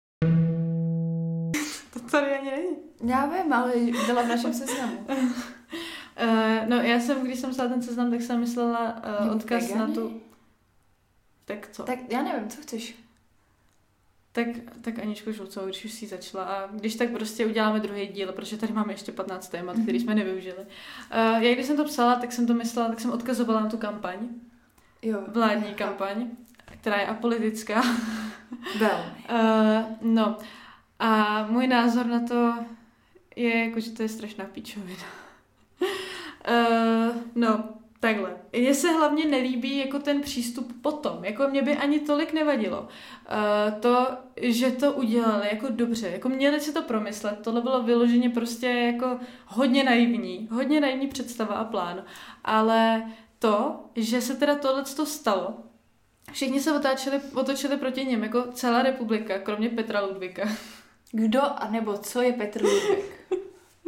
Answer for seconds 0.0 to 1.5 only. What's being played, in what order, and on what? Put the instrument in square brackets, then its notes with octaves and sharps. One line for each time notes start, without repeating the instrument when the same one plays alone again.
[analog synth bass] E3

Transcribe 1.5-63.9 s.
To tady ani není. Já vím, ale byla v našem seznamu. Uh, no já jsem, když jsem psala ten seznam, tak jsem myslela uh, odkaz vegani? na tu... Tak co? Tak já nevím, co chceš. Tak, tak Aničku Šulcovou, když už si začala. A když tak prostě uděláme druhý díl, protože tady máme ještě 15 témat, který jsme nevyužili. Uh, já když jsem to psala, tak jsem to myslela, tak jsem odkazovala na tu kampaň, Jo. vládní kampaň, která je apolitická. Velmi. Uh, no a můj názor na to je, jako, že to je strašná píčovina. uh, no, takhle. Mně se hlavně nelíbí jako ten přístup potom. Jako mě by ani tolik nevadilo. Uh, to, že to udělali jako dobře. Jako měli si to promyslet. Tohle bylo vyloženě prostě jako hodně naivní. Hodně naivní představa a plán. Ale to, že se teda tohle stalo, Všichni se otáčeli, otočili proti něm, jako celá republika, kromě Petra Ludvika. Kdo a nebo co je Petr Ludvík?